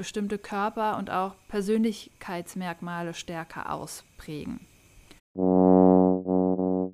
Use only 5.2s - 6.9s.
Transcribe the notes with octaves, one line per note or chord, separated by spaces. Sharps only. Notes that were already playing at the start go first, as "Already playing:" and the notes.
F#2
F#2
F#2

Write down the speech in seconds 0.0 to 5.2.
bestimmte Körper- und auch Persönlichkeitsmerkmale stärker ausprägen.